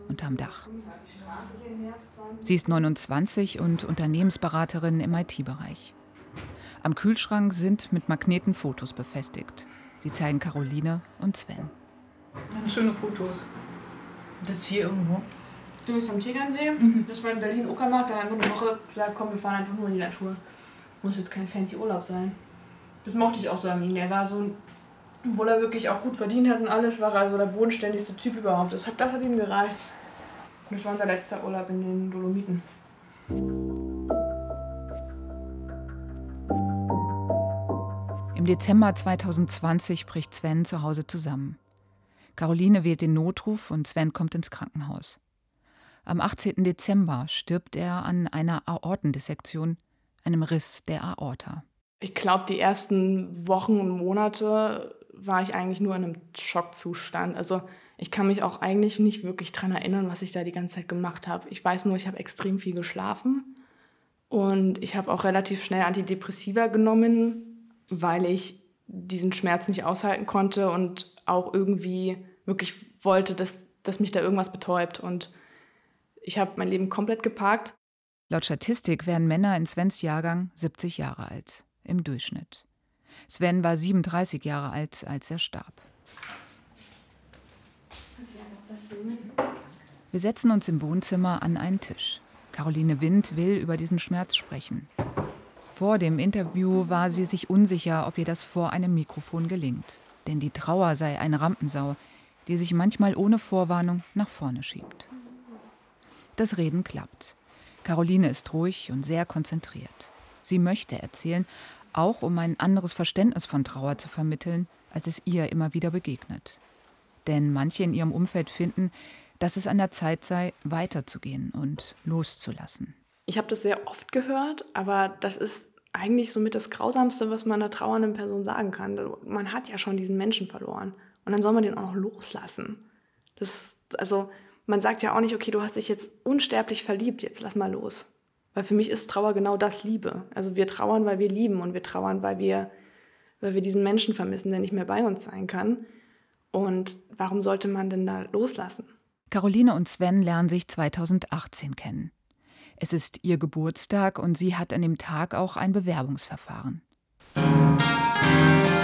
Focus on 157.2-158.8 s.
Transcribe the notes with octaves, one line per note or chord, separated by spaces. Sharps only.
D#2 C#3 F3
A#3 A#4
G#4
F2 D#3 G3 G4
F3 F4